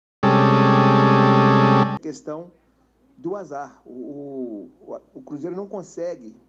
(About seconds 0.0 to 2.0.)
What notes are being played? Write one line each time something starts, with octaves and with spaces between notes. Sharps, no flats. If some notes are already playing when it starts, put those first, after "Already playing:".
C3 G3 G#3 C#4 A4